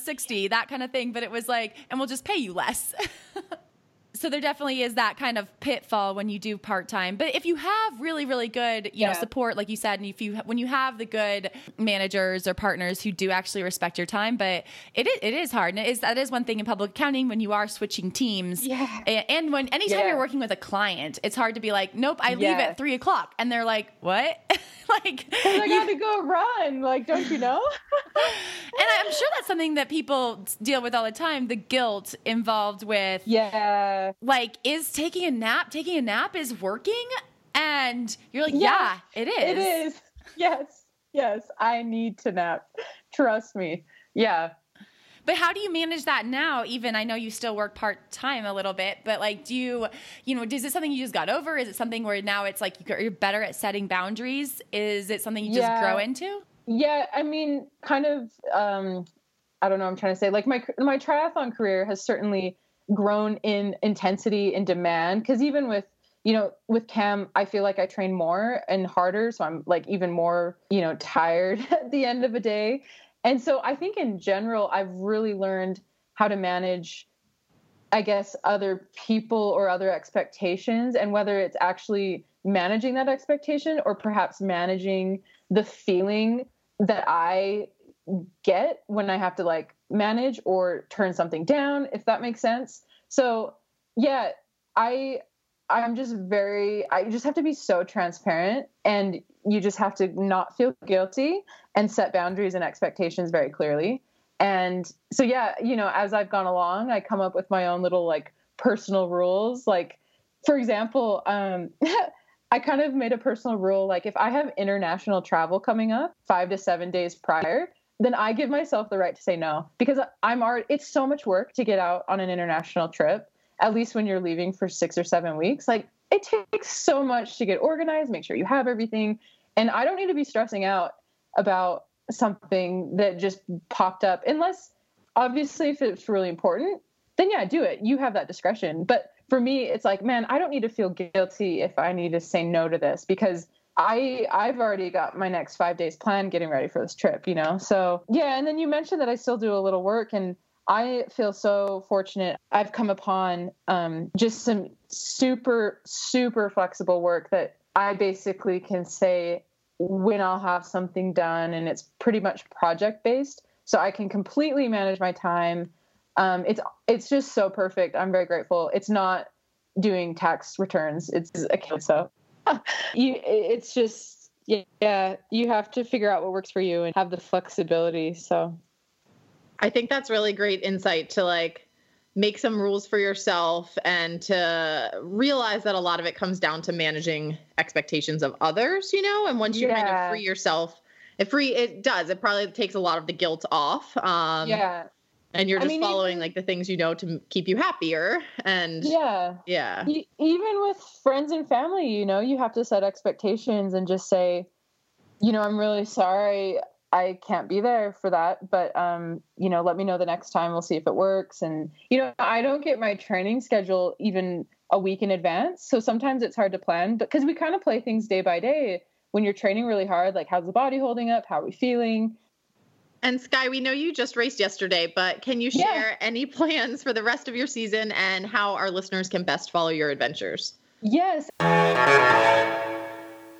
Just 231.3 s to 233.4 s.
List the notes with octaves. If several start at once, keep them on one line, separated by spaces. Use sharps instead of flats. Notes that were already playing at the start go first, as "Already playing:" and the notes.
E2
B2
C#3
B2
A2